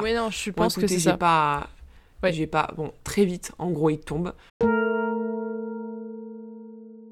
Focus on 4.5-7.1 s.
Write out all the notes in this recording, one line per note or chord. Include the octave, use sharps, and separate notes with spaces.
A3 A#4